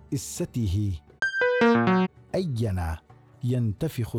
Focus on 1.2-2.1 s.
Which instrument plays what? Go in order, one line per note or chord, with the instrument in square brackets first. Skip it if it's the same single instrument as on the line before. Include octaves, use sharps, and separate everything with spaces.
[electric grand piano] G6
B4
A#3
A#2
F#3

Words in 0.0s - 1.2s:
استه